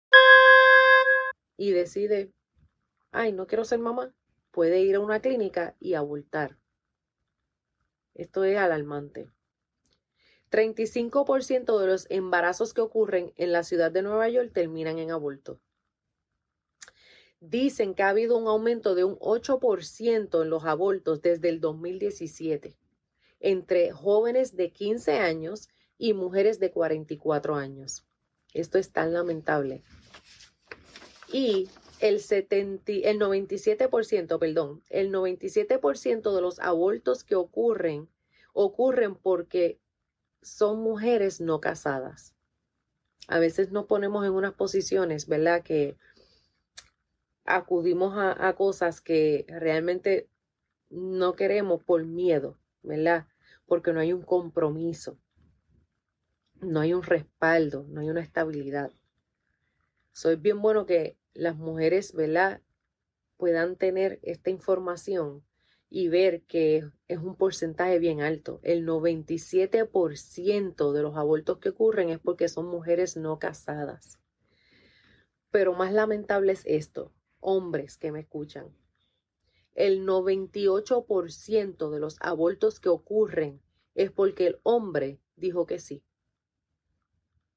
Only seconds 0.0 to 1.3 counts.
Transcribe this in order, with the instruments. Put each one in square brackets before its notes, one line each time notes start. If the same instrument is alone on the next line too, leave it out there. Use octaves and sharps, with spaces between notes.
[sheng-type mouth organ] C5 [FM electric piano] G#6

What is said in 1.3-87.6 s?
y decide, ay, no quiero ser mamá, puede ir a una clínica y abortar. Esto es alarmante. 35% de los embarazos que ocurren en la ciudad de Nueva York terminan en aborto. Dicen que ha habido un aumento de un 8% en los abortos desde el 2017 entre jóvenes de 15 años y mujeres de 44 años. Esto es tan lamentable. Y el, 70, el 97%, perdón, el 97% de los abortos que ocurren ocurren porque son mujeres no casadas. A veces nos ponemos en unas posiciones, ¿verdad? Que acudimos a, cosas que realmente no queremos por miedo, ¿verdad? Porque no hay un compromiso, no hay un respaldo, no hay una estabilidad. Soy bien bueno que las mujeres, ¿verdad? Puedan tener esta información y ver que es un porcentaje bien alto. El 97% de los abortos que ocurren es porque son mujeres no casadas. Pero más lamentable es esto, hombres que me escuchan. El 98% de los abortos que ocurren es porque el hombre dijo que sí.